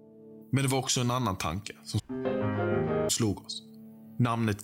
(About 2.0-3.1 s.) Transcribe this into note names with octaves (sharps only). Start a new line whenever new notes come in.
C3
G#3 C4 G#4 C5
G#2
G#3 F4 C5
D#2
D#3 A#3 D#4 G#4